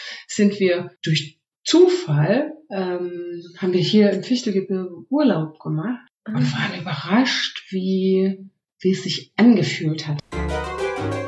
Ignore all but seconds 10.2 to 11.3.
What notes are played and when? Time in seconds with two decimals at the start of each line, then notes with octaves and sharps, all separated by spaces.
10.32 D2 D3 F3 C5 B6
10.48 A#4 B4 D#5 F#5 A#5
10.64 F#4 C5
10.78 G4 B4 C5 G5 G#5 D6
10.96 G#2 D#3 C#4 F#4
11.11 C5 C#5 G5